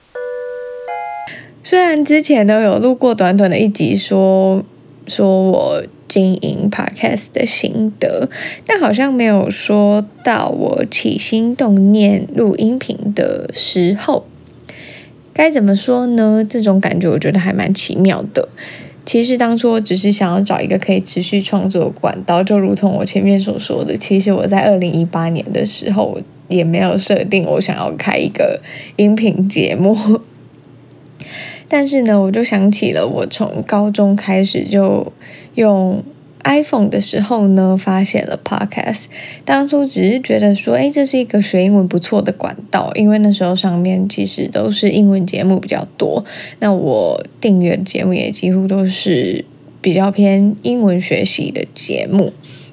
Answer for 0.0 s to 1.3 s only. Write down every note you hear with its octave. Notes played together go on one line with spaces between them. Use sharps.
B4 D5
F5 G#5